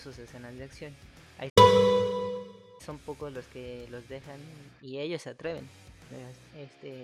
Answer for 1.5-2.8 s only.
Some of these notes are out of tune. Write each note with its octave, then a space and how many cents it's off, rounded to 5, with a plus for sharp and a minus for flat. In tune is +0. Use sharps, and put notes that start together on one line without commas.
B4 +5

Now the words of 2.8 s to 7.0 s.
son pocos los que los dejan y ellos se atreven. Este